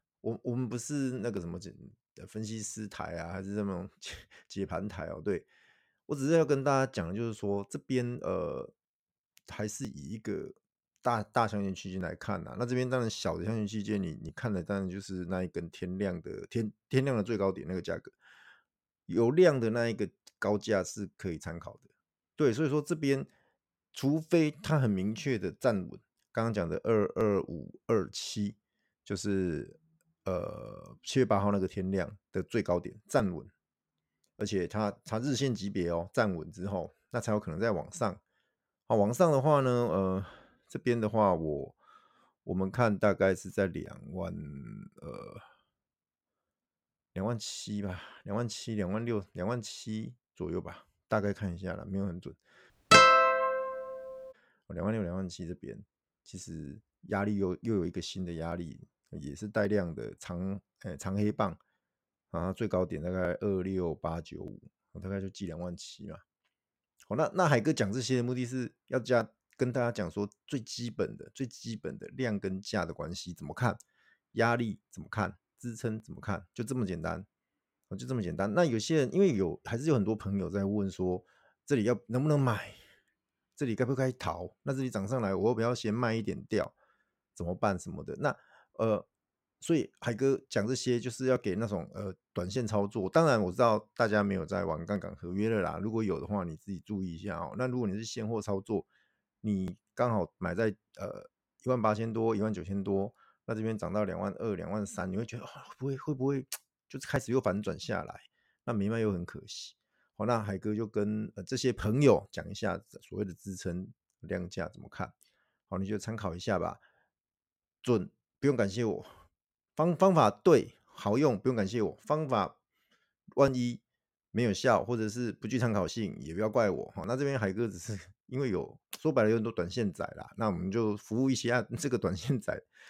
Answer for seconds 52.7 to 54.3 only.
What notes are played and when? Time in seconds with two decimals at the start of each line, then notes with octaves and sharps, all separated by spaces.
52.91 C5 E5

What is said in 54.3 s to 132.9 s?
两万六两万七这边其实压力又又有一个新的压力，也是带量的长呃长黑棒。啊，最高点大概二六八九五，我大概就记两万七嘛。好，那那海哥讲这些的目的是要加跟大家讲说最基本的、最基本的量跟价的关系怎么看，压力怎么看，支撑怎么看，就这么简单，就这么简单。那有些人因为有还是有很多朋友在问说，这里要能不能买，这里该不该逃？那这里涨上来，我要不要先卖一点掉？怎么办什么的？那呃。所以海哥讲这些就是要给那种呃短线操作。当然我知道大家没有在玩杠杆合约了啦。如果有的话，你自己注意一下哦。那如果你是现货操作，你刚好买在呃一万八千多、一万九千多，那这边涨到两万二、两万三，你会觉得会不会会不会就是开始又反转下来？那没卖又很可惜。好，那海哥就跟呃这些朋友讲一下所谓的支撑量价怎么看。好，你就参考一下吧。准，不用感谢我。方方法对，好用，不用感谢我。方法万一没有效，或者是不具参考性，也不要怪我。好，那这边海哥只是因为有说白了有很多短线仔啦，那我们就服务一下 这个短线仔。